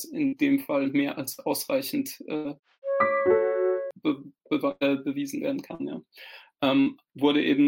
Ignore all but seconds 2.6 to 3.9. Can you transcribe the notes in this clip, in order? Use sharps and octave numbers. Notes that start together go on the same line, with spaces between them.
C#5
D6 B6
F#4 A4